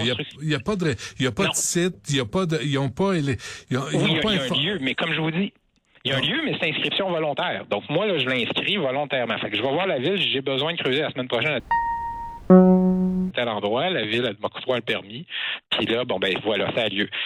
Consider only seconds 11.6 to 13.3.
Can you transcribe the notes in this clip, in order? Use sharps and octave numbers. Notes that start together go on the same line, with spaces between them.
A#5
F#3